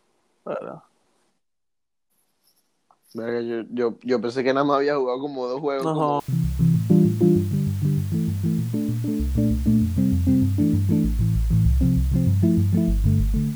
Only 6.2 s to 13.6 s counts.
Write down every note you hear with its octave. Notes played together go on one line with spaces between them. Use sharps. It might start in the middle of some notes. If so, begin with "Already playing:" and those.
C3 E3
C2
C3 E3
A2
E3 G3 D4 F4
A2
E3 G3 D4 F4
G2
D3 G3
G2
D3 G3
G2
E3 A3
G2
E3 A3
A#2
A3 D4
A#2
A3 D4
C2
A#2 A3 D4
C2
A#2 A3 D4
F2
C3 G3 C4
F2
C3 G3 C4
G2
E3 A3 D4
G2
E3 A3 D4
A1
A2 E3
A1
A2 E3
C2
C3 F3 C4
C2
C3 F3 C4
G2
F3 A3 E4
G2
F3 A3 E4
G1
G2 D3 A3
G1
D3 A3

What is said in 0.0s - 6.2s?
Pero- Verga, Yo, yo, yo pensé que nada más había jugado como dos juegos Ajá, como